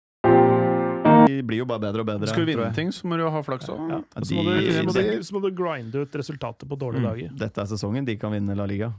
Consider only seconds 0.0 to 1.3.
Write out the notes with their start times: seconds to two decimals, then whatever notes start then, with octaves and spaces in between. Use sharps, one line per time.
0.24 A#2 F3 C4 G4
1.04 D#3 A#3 D#4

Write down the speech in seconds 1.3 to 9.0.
blir jo bare bedre og bedre. Skal du vinne ting, så må du ha flaks òg. Ja. Ja, Så, må du, så, må du, så må du grinde ut resultatet på dårlige dager. Dette er sesongen de kan vinne La Liga.